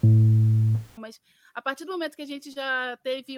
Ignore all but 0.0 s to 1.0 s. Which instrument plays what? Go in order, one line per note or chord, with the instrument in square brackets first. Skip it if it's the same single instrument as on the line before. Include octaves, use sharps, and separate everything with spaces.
[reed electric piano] A2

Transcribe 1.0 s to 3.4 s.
mas a partir do momento que a gente já teve